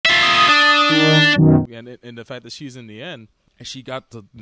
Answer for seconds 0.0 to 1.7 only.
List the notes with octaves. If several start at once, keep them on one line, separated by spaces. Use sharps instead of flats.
F4 E5
D#6
D4
D#3
F#2 B2 D#3